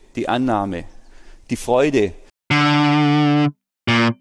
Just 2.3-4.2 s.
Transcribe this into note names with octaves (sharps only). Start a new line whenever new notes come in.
D3
A#2